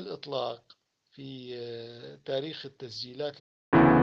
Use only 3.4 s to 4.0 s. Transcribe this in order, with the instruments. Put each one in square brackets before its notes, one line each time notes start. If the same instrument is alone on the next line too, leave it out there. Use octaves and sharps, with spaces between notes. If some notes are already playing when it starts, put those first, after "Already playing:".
[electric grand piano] D2 C#3 E3 B3 E4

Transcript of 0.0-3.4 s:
الإطلاق في تاريخ التسجيلات